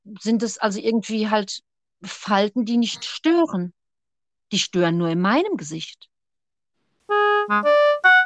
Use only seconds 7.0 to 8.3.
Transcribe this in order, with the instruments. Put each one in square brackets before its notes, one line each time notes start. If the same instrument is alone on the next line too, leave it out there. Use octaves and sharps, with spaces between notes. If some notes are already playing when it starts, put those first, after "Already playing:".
[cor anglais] G#4
G#3
D5
F#5